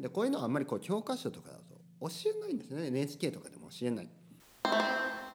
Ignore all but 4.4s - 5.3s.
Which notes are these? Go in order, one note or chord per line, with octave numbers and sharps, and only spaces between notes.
C4
A3
C4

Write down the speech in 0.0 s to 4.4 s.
でこういうのはあんまりこう教科書とかだと教えないんですね。NHK とかでも教えない。